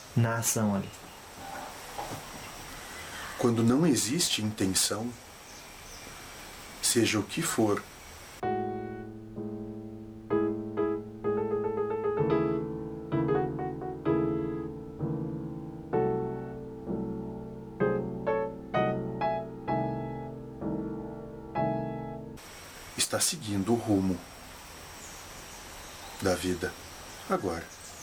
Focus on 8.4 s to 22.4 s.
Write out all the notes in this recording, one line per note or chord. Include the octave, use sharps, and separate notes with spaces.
A2 G#3 F#4
A2 G#3
A2 G#3 E4 G#4
E4 G#4
A2 G#3 G#4
A4
G#4
A4
G#4
A4
G#4
D#2 C#3 E3 A3 A4
E4 G#4
D#2 C#3 E3 A3 E4
G#4
F#4
F#4
F#4
D#2 C#3 E3 A3 E4 G#4
D#2 C#3 E3 A3
C2 C3 F#3 A3 F#4 A4
C2 C3 F#3 A3
C2 C3 F#3 A3 G#4 C5
A4 C#5
C2 C3 F#3 A3 D#5 F#5
E5 G#5
C2 C3 D#3 A3 E5 G#5
C2 C3 D#3 A3
C2 C3 D#3 A3 E5 G#5